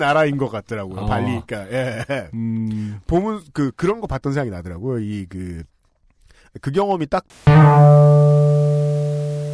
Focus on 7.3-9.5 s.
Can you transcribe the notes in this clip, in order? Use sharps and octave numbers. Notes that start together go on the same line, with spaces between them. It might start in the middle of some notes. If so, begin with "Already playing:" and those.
D3
D#3
D3